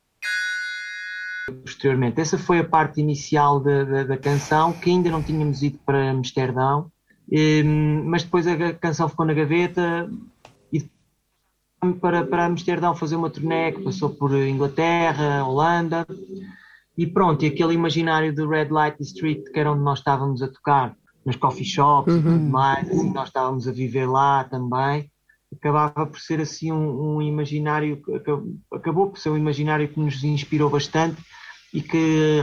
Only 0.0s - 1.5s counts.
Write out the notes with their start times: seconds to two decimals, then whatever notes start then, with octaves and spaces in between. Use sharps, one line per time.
0.23 F#6 G#6 A#6 C7 D#7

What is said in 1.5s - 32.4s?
posteriormente. Essa foi a parte inicial da, da, da canção, que ainda não tínhamos ido para Amsterdão, hum, mas depois a canção ficou na gaveta e para, para Amsterdão fazer uma turnê que passou por Inglaterra, Holanda e pronto, e aquele imaginário do Red Light District que era onde nós estávamos a tocar nas coffee shops e tudo mais, assim, nós estávamos a viver lá também acabava por ser assim um, um imaginário que aca- acabou por ser um imaginário que nos inspirou bastante e que